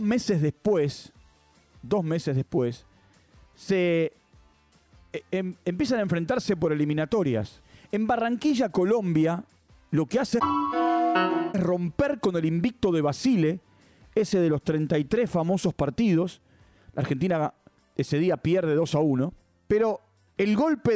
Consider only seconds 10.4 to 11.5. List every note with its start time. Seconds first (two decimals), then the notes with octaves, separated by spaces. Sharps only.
10.41 D4 B5 C#6 E6
10.72 B3 E4 F5
11.15 F#3
11.30 E2 F4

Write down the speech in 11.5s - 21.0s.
es romper con el invicto de Basile, ese de los 33 famosos partidos. La Argentina ese día pierde 2 a 1, pero el golpe